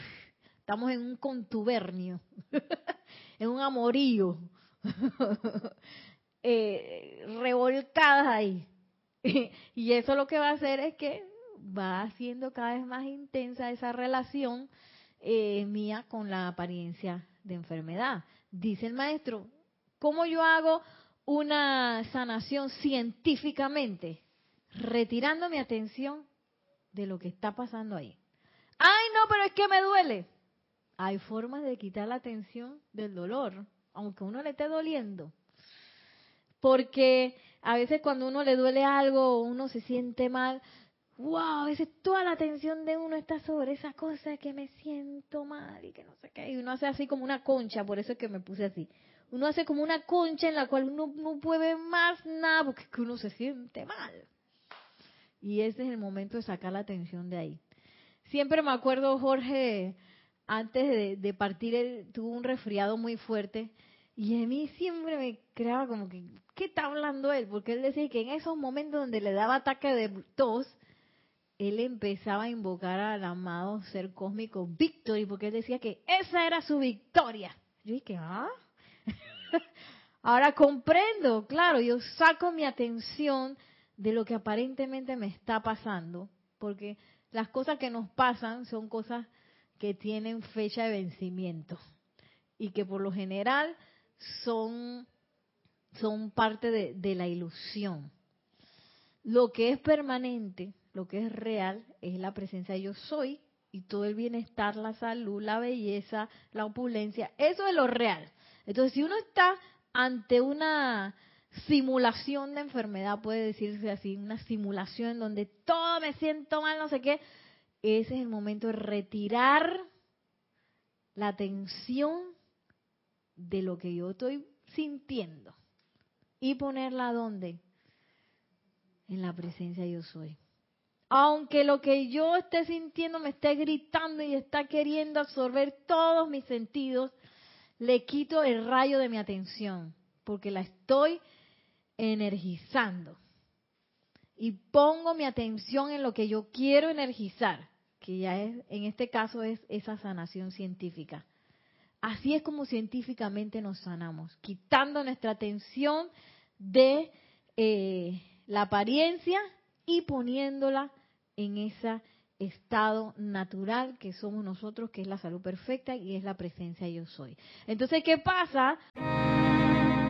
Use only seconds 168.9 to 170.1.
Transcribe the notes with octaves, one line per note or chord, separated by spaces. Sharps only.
D2 C3 D#3 C4 D#4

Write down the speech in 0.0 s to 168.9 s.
Estamos en un contubernio, en un amorío, eh, revolcadas ahí. y eso lo que va a hacer es que va haciendo cada vez más intensa esa relación eh, mía con la apariencia de enfermedad. Dice el maestro, ¿cómo yo hago una sanación científicamente? Retirando mi atención de lo que está pasando ahí. Ay, no, pero es que me duele. Hay formas de quitar la atención del dolor, aunque uno le esté doliendo. Porque a veces cuando uno le duele algo, uno se siente mal. Wow, veces toda la atención de uno está sobre esa cosa que me siento mal y que no sé qué. Y uno hace así como una concha, por eso es que me puse así. Uno hace como una concha en la cual uno no puede más nada porque uno se siente mal. Y ese es el momento de sacar la atención de ahí. siempre me acuerdo, Jorge, antes de, partir, él tuvo un resfriado muy fuerte. Y a mí siempre me creaba como que, ¿qué está hablando él? Porque él decía que en esos momentos donde le daba ataque de tos, él empezaba a invocar al amado ser cósmico Victory, porque él decía que esa era su victoria. Yo dije, ah, ahora comprendo, claro, yo saco mi atención de lo que aparentemente me está pasando, porque las cosas que nos pasan son cosas que tienen fecha de vencimiento y que por lo general son, son parte de, de la ilusión. Lo que es permanente, lo que es real, es la presencia de yo soy y todo el bienestar, la salud, la belleza, la opulencia, eso es lo real. Entonces, si uno está ante una simulación de enfermedad, puede decirse así, una simulación donde todo me siento mal, no sé qué, ese es el momento de retirar la atención de lo que yo estoy sintiendo y ponerla donde? En la presencia yo soy. Aunque lo que yo esté sintiendo me esté gritando y está queriendo absorber todos mis sentidos, le quito el rayo de mi atención, porque la estoy energizando. Y pongo mi atención en lo que yo quiero energizar, que ya es, en este caso es esa sanación científica. Así es como científicamente nos sanamos, quitando nuestra atención de eh, la apariencia y poniéndola en ese estado natural que somos nosotros, que es la salud perfecta y es la presencia yo soy. Entonces, ¿qué pasa?